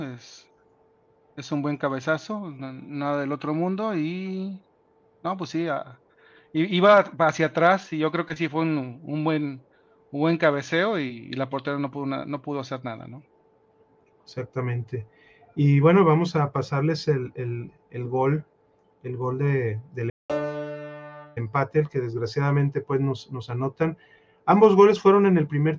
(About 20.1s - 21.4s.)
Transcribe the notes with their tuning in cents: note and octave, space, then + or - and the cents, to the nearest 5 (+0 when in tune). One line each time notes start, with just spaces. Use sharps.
D3 +0 D4 +25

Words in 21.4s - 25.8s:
empate, el que desgraciadamente pues nos, nos, anotan. Ambos goles fueron en el primer